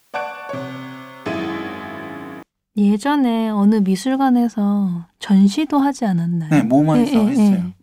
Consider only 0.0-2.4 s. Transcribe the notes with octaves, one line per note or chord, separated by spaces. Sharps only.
D5 F#5 A5 C#6 F#6 D7
C3 C#5
G#1 F#2 G#3 E4 D#7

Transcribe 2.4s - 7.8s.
예전에 어느 미술관에서 전시도 하지 않았나요? 네, 모마에서 예, 예, 했어요.